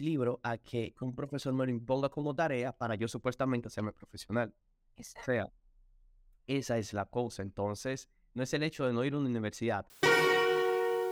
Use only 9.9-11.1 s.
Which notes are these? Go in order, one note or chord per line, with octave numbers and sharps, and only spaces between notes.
F#4 A#4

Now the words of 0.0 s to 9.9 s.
libro a que un profesor me lo imponga como tarea para yo supuestamente hacerme profesional. O sea, esa es la cosa. Entonces, no es el hecho de no ir a una universidad,